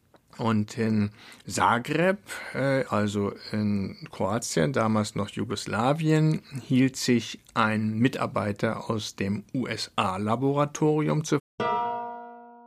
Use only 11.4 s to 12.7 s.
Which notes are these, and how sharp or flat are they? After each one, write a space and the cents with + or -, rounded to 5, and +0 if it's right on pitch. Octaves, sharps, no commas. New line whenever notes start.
A#3 +35 E5 +0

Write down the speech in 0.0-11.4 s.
Und in Zagreb, äh, also in Kroatien, damals noch Jugoslawien, hielt sich ein Mitarbeiter aus dem USA-Laboratorium zur